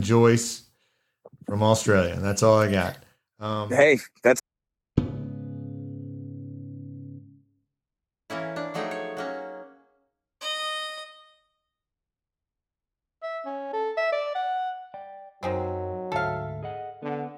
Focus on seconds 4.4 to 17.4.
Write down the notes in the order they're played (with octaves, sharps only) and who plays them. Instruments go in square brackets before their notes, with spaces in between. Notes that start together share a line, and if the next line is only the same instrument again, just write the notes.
[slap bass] G#2 C#3 B3
[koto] E3 A#3 C#4 E4
D4
F3 F#3 A3 D#4 G#4 G5
C#5
F#3 A#3 C#4
[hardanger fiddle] D#5
[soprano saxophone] E5
C#4
A4
E5
D5
F#5
[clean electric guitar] D5 G5
[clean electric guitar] F#2 [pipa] D#3 G#3 C4 [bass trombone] F#3
[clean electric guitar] D2 G#2 E5 [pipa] A4 F5
[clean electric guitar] G#4 D#5 F#5
[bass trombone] D3 [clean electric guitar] B3 F#5